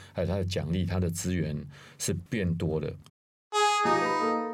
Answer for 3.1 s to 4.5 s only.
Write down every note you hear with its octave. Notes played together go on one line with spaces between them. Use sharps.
G#4
F3 D#4 G4
B4 B5
A#3 A4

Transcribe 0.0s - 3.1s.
还有他的奖励，他的资源是变多的。